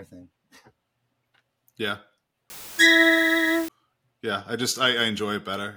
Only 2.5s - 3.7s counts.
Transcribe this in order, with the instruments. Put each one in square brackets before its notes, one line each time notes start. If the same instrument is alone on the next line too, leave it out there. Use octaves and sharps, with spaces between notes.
[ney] E4 [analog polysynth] G#6 A#6 B6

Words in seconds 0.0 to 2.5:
I think. Yeah.